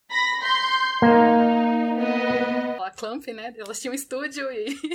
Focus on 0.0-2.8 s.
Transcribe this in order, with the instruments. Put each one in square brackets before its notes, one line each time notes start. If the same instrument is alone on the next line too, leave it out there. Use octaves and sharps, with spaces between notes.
[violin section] B5 A#6
C6 G6
[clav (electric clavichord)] A#3 [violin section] D#4
[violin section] B3 D#5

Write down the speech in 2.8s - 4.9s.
La Clamp, né? Elas tinham um estúdio e,